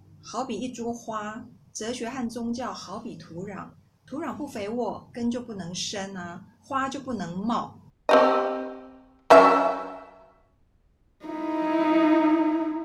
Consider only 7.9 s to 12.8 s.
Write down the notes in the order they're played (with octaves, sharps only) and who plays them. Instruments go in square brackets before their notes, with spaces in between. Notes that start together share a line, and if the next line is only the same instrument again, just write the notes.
[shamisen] C4 G4 D#5
F#3 C#4 E5
[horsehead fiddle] D#4 E4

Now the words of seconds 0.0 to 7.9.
好比一株花，哲学和宗教好比土壤。土壤不肥沃，根就不能生啊，花就不能冒。